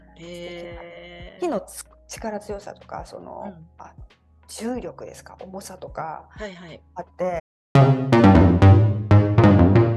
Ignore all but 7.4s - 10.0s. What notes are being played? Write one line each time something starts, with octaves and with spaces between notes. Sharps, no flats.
C#3
C3
A#2
G2
E2
G2
F2
G2
A#2
G#2
G#2
A#2
G#2
G2
F2
G2
A#2